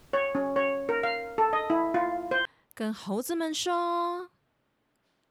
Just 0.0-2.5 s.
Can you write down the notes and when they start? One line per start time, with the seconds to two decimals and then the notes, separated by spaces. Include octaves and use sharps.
0.13 C#5
0.35 C#4
0.56 C#5
0.89 A#4
1.03 F5
1.38 A4
1.53 D#5
1.70 E4
1.94 F4
2.31 C5